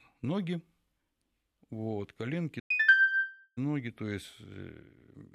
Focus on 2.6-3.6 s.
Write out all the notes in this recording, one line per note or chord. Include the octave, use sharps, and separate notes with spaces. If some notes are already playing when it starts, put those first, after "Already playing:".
D#7
A6
G6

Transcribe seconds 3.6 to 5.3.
ноги, то есть э,